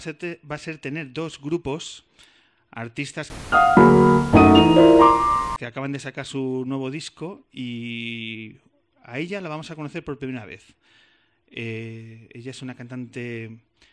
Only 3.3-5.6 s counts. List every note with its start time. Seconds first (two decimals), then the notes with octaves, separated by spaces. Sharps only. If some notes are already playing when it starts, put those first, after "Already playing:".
3.52 F5 F#5 D#6 F6
3.77 D2 F#3 A#3 G#4 B5
4.33 F#2 A3 D#4 F#5 D#6 D#7
4.55 E3 D#4 F7
4.76 E4 F4 A#4 C5 D5
4.99 A#5 C6 D6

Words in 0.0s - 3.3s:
a ser, tener dos grupos artistas